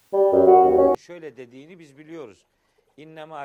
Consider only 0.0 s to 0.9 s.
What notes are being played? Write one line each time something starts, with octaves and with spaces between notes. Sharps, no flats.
G3
F#2
F#4
D#2
C#4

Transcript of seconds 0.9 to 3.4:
şöyle dediğini biz biliyoruz. İnnemâ